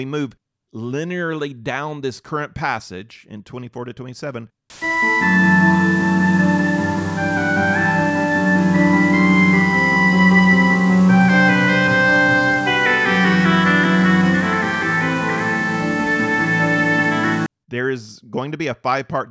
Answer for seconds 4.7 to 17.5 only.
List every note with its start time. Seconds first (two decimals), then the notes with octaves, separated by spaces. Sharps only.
4.82 E4 B5
5.02 A3
5.21 F#2 A5
5.41 E3
5.60 E4 A5
5.79 A3
5.99 F#2
6.19 E3
6.39 D4
6.59 G3
6.78 G2
6.97 E3
7.17 D4 G5
7.36 G3 F#5
7.56 G2 G5
7.76 E3 A5
7.95 D4
8.15 G3
8.35 F#2
8.55 E3
8.74 D4 B5
8.93 G3
9.13 F#2 C6
9.32 E3
9.53 G4 B5
9.73 C4
9.92 F#2
10.12 F#3
10.31 G4
10.51 C4
10.70 F#2
10.89 F#3
11.09 C3 G5
11.29 D4 C5
11.49 C3 B4
11.68 G3 C5
11.87 C3 C5
12.08 D4
12.28 C3
12.47 G3
12.66 F#4 B4
12.86 B3 A4
13.06 F#2 G4
13.25 E3 F#4
13.45 E4 F#4
13.65 B3 D4
13.84 F#2 E4
14.03 E3 F#4
14.23 C4 F#4
14.33 D4
14.42 A3 E4
14.53 A4
14.62 A2 G4
14.82 E3 A4
15.01 C4 B4
15.21 A3
15.30 G4
15.41 A2 A4
15.61 E3
15.80 D4
15.99 A3
16.19 A2
16.38 E3
16.59 D4
16.78 A3
16.98 A2
17.11 E4
17.18 E3
17.24 F#4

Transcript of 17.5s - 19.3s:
there is going to be a five part